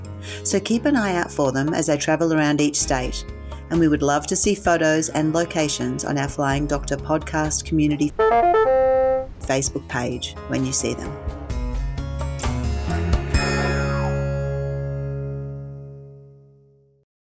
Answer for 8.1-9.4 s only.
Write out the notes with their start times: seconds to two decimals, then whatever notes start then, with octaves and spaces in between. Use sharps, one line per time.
8.19 A4
8.31 A#3
8.42 F4
8.54 A4
8.65 C4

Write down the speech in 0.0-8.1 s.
So keep an eye out for them as they travel around each state, and we would love to see photos and locations on our Flying Doctor podcast community